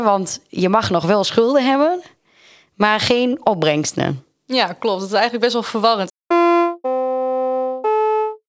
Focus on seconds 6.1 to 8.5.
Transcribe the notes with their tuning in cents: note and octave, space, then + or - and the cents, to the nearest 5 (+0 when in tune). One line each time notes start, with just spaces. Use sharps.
F4 -30
C4 -20
A4 -30